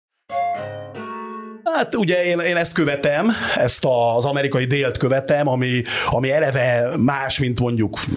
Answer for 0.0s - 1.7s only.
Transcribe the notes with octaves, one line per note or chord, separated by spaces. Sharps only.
F2 C#5 F5
G#2 C#3 C4 D#5
G#3 A3 F#4 A#4